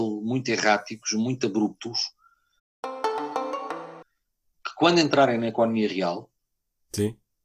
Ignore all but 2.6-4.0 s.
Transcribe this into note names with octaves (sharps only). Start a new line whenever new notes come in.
C4
A4
D3
C4
C#5
E3